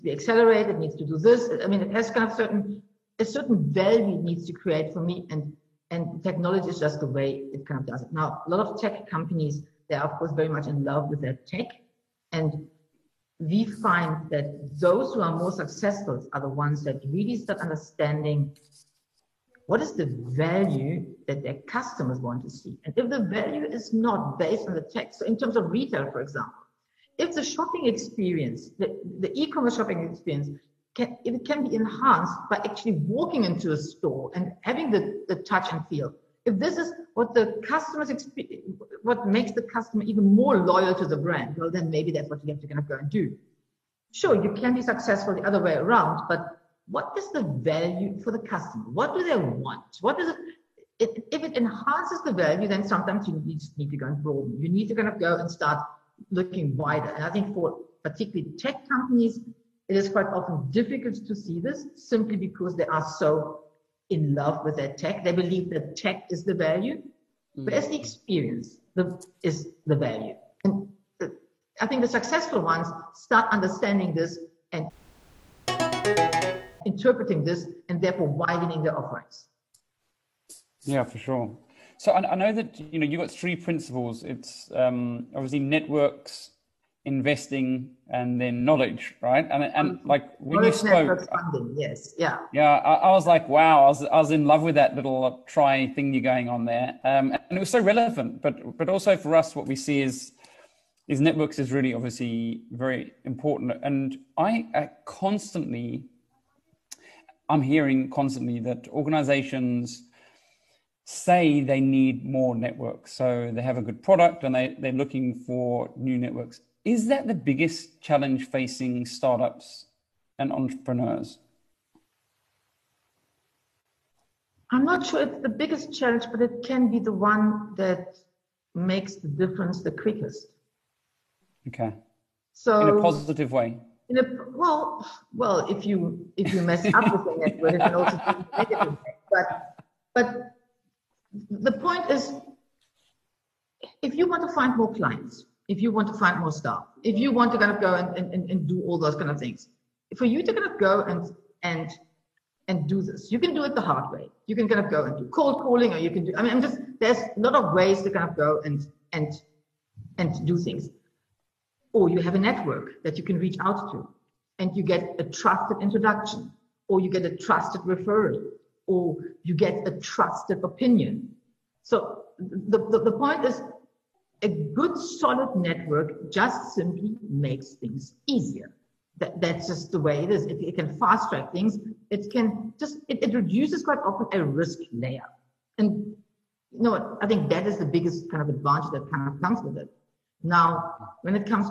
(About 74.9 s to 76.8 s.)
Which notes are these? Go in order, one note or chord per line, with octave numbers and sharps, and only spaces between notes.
F#4
E4
F#4
G#3
E3
E3
F#3